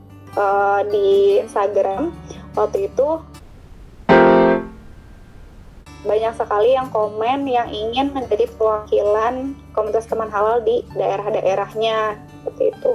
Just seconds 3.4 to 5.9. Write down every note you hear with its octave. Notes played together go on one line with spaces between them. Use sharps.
F3 A3 C4 G4 A#4